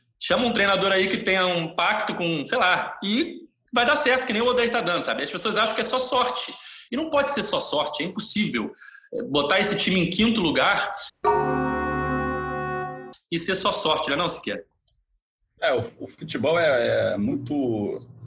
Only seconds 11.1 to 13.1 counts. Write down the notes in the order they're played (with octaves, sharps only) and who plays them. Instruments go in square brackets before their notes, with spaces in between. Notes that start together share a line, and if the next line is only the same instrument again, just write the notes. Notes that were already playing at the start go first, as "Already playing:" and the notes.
[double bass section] D2 C4 [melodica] F#4 [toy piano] G#4 A#5